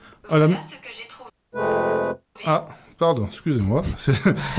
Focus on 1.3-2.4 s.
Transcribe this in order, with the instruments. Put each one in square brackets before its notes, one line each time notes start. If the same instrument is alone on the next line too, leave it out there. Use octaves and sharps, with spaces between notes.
[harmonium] F2 C3 G#3 A3 B4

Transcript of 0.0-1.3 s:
à la- Voilà ce que j'ai trouvé.